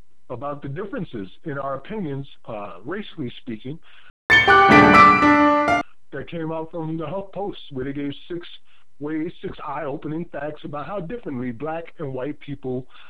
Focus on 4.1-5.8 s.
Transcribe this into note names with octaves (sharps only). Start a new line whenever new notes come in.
A6 C#7 G7
G4 D6 F#6
D#1 C#3 A3 D4 B6 D7
D6 E6 B6 D7
D4
F5